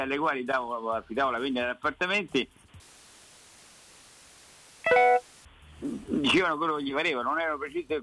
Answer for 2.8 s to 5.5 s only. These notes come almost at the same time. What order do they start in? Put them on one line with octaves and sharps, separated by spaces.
E5 B4 F#5